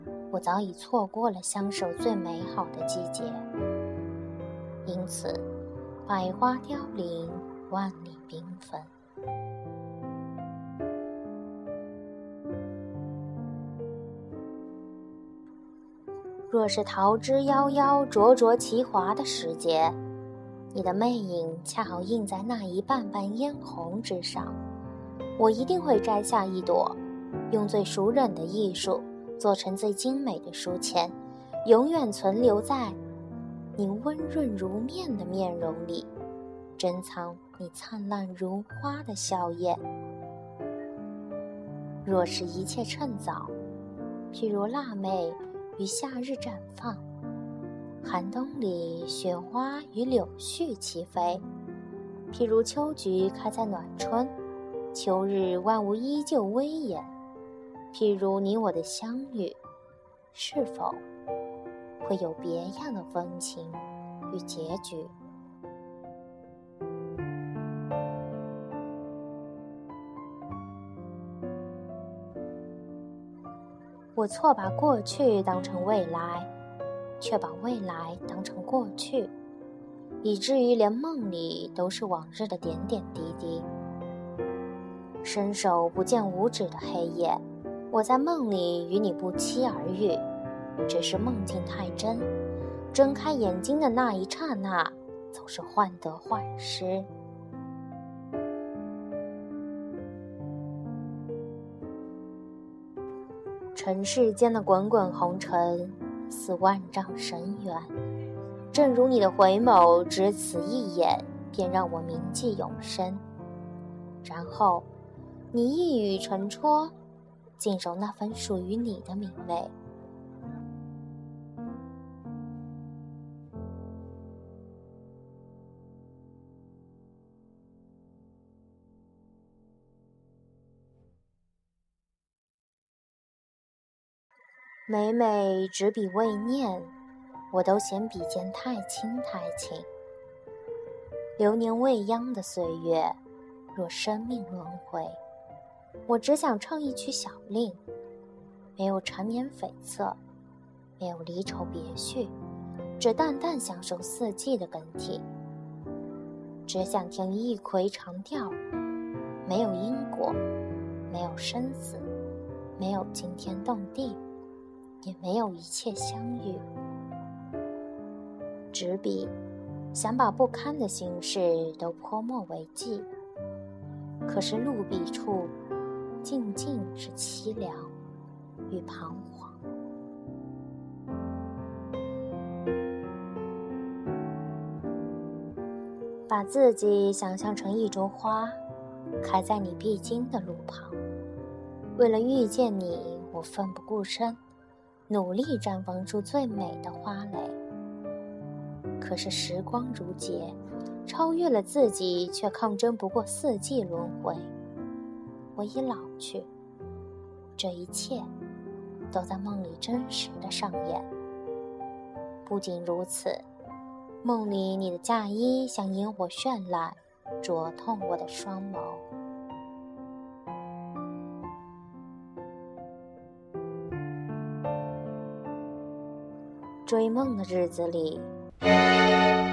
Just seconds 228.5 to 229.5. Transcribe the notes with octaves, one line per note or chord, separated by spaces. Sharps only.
F#2 A4 D#5 F#5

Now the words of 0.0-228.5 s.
我早已错过了相守最美好的季节，因此，百花凋零。万里缤纷。若是桃之夭夭、灼灼其华的时节，你的魅影恰好映在那一瓣瓣嫣红之上，我一定会摘下一朵，用最熟稔的艺术做成最精美的书签，永远存留在你温润如面的面容里。珍藏你灿烂如花的笑靥。若是一切趁早，譬如腊梅于夏日绽放，寒冬里雪花与柳絮齐飞；譬如秋菊开在暖春，秋日万物依旧威严；譬如你我的相遇，是否会有别样的风情与结局？我错把过去当成未来，却把未来当成过去，以至于连梦里都是往日的点点滴滴。伸手不见五指的黑夜，我在梦里与你不期而遇，只是梦境太真，睁开眼睛的那一刹那，总是患得患失。尘世间的滚滚红尘，似万丈深渊。正如你的回眸，只此一眼，便让我铭记永生。然后，你一语成戳，尽收那份属于你的明媚。每每执笔未念，我都嫌笔尖太轻太轻。流年未央的岁月，若生命轮回，我只想唱一曲小令，没有缠绵悱恻，没有离愁别绪，只淡淡享受四季的更替。只想听一葵长调，没有因果，没有生死，没有惊天动地，也没有一切相遇。执笔。想把不堪的心事都泼墨为记，可是落笔处，静静是凄凉与彷徨。把自己想象成一株花，开在你必经的路旁。为了遇见你，我奋不顾身，努力绽放出最美的花蕾。可是时光如劫，超越了自己，却抗争不过四季轮回。我已老去，这一切都在梦里真实的上演。不仅如此，梦里你的嫁衣像烟火绚烂，灼痛我的双眸。追梦的日子里。